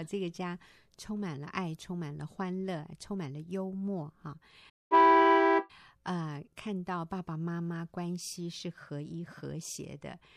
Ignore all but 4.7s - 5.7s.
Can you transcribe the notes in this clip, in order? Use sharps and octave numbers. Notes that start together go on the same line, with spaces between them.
E4 G4 B5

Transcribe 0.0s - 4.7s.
这个家充满了爱，充满了欢乐，充满了幽默，哈。